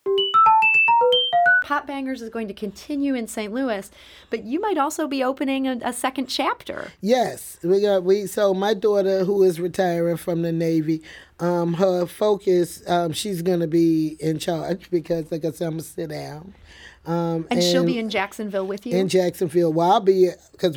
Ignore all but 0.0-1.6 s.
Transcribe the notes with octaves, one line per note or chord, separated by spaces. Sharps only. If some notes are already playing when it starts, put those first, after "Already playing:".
G4
F#7
E6
A5
E7
E7
A#5
B4
G7
F5
F#6